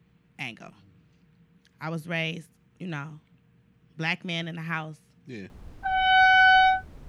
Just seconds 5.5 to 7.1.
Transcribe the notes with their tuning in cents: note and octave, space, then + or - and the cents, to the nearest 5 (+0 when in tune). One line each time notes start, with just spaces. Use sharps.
F#5 +30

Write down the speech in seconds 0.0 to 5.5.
angle. I was raised, you know, black man in the house, Yeah.